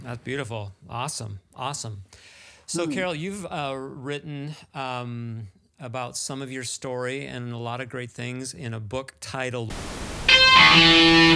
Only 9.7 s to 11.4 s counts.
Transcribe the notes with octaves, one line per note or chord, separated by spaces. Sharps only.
C5
D#2
E3